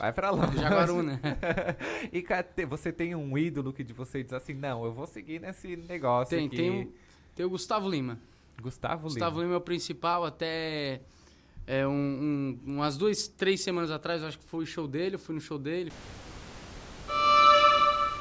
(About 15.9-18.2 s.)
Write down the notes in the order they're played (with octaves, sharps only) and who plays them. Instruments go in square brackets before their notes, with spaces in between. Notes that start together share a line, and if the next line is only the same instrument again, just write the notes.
[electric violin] D5 E6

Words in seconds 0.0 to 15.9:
Vai pra longe. Jaguaruna. e ca- te- você tem um ídolo que de você diz assim, não, eu vou seguir nesse negócio Tem, aqui. tem, o, tem o Gustavo Lima. Gustavo, Gustavo Lima. Lima é o principal até é, um, um- umas duas, três semanas atrás, eu acho que foi o show dele, eu fui no show dele,